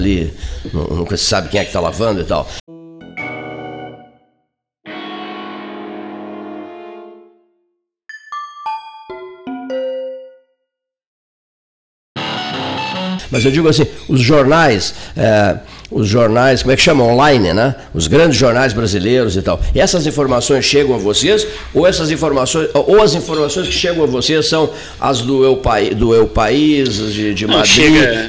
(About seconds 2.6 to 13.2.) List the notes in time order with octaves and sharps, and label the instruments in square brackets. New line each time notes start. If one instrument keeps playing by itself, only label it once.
[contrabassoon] E3
[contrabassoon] F1 [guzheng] F#5
[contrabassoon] D#2 [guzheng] B2 D4 E5 [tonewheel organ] F#5
[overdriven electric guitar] G#2 F#4 [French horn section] G#3 A3 F4
[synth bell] A6
D6
A5
F#4
C4
C5
[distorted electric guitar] D2 A2
D2 F#5
C2 G2
C2 A5
F#3